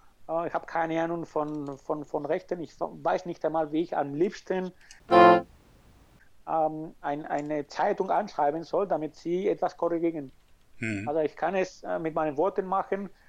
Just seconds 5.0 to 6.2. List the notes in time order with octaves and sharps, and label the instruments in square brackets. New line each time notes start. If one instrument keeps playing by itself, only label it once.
[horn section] A2 F3 C4 F4